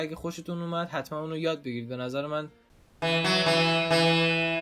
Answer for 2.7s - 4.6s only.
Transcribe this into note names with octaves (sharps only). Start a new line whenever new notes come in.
E3
F#3
E3
E3